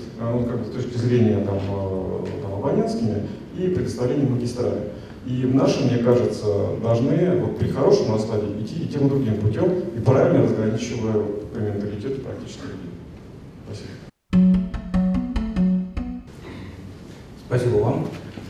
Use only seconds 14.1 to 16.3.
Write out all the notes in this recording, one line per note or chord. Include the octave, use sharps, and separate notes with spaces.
F#3
A3
A3
F#3
B3
A3
F#3
B3